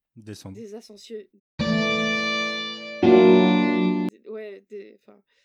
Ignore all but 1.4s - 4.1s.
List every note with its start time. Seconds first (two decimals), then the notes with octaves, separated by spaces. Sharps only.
1.59 E3 A3 D5
3.03 F#3 A#3 D4 E4 F4